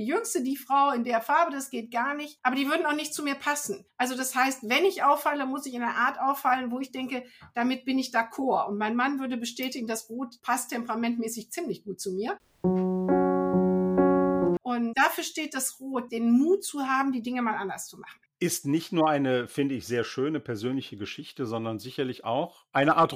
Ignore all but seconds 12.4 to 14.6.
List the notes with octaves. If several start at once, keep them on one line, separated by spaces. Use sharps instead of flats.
F#3
C#4 F#4
F#3
C#4 F#4
F3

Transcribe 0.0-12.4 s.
Jüngste, die Frau in der Farbe, das geht gar nicht. Aber die würden auch nicht zu mir passen. Also das heißt, wenn ich auffalle, muss ich in einer Art auffallen, wo ich denke, damit bin ich d'accord. Und mein Mann würde bestätigen, das Rot passt temperamentmäßig ziemlich gut zu mir.